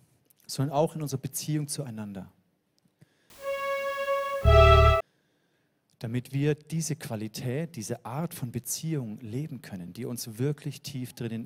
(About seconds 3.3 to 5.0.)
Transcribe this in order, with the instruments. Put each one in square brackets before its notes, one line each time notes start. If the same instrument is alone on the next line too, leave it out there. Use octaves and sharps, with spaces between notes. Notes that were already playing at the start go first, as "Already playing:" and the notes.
[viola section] C#5
[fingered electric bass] D1 [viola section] G4 G#4 E5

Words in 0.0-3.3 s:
sondern auch in unserer Beziehung zueinander.